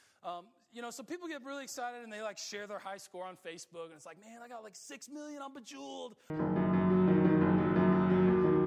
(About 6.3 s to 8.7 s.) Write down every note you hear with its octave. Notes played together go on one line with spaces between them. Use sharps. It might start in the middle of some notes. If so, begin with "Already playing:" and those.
Already playing: D#3
F#1
F#2
F#2
F#3
D#3
D#3
F#1
F#3
F#2
F#3
F#3
D#2
D#3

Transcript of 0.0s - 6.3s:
um, you know, so people get really excited and they like share their high score on Facebook. And it's like, man, I got like six million on Bejeweled.